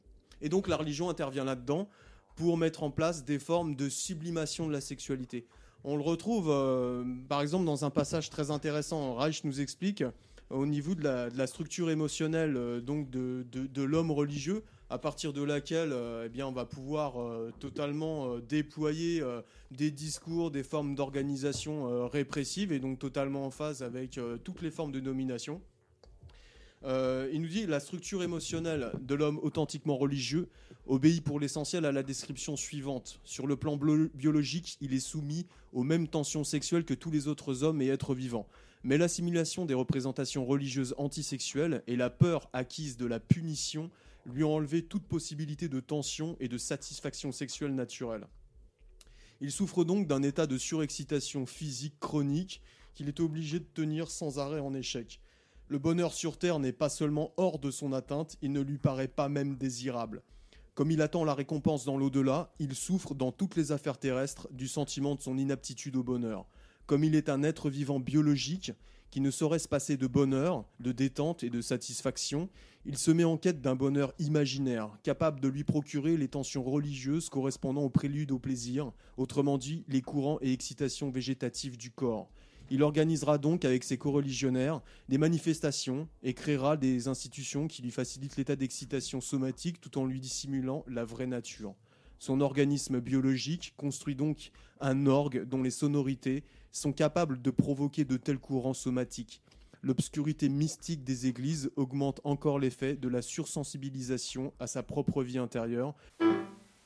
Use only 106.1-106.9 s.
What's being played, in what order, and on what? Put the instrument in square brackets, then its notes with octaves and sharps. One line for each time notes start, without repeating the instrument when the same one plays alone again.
[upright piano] A2 A3 [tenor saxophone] E4
[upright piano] G3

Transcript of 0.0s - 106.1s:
Et donc la religion intervient là-dedans pour mettre en place des formes de sublimation de la sexualité. On le retrouve, euh, par exemple, dans un passage très intéressant. Reich nous explique euh, au niveau de la, structure émotionnelle euh, donc de, de- l'homme religieux, à partir de laquelle eh bien, on va pouvoir totalement déployer des discours, des formes d'organisation répressives et donc totalement en phase avec toutes les formes de domination. Euh, il nous dit la structure émotionnelle de l'homme authentiquement religieux obéit pour l'essentiel à la description suivante. Sur le plan biologique, il est soumis aux mêmes tensions sexuelles que tous les autres hommes et êtres vivants. Mais l'assimilation des représentations religieuses antisexuelles et la peur acquise de la punition lui ont enlevé toute possibilité de tension et de satisfaction sexuelle naturelle. Il souffre donc d'un état de surexcitation physique chronique qu'il est obligé de tenir sans arrêt en échec. Le bonheur sur Terre n'est pas seulement hors de son atteinte, il ne lui paraît pas même désirable. Comme il attend la récompense dans l'au-delà, il souffre dans toutes les affaires terrestres du sentiment de son inaptitude au bonheur. Comme il est un être vivant biologique qui ne saurait se passer de bonheur, de détente et de satisfaction, il se met en quête d'un bonheur imaginaire, capable de lui procurer les tensions religieuses correspondant au prélude au plaisir, autrement dit les courants et excitations végétatives du corps. Il organisera donc avec ses coreligionnaires des manifestations et créera des institutions qui lui facilitent l'état d'excitation somatique tout en lui dissimulant la vraie nature. Son organisme biologique construit donc un orgue dont les sonorités sont capables de provoquer de tels courants somatiques. L'obscurité mystique des églises augmente encore l'effet de la sursensibilisation à sa propre vie intérieure,